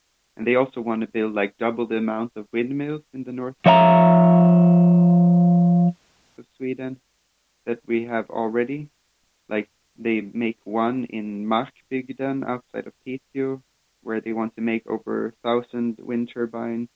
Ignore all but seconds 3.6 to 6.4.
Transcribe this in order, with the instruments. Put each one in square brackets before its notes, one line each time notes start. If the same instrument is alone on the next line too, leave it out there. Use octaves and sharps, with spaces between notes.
[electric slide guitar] F3 C#5 E5 G5 A#5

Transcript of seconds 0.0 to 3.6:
And they also want to build like double the amount of windmills in the north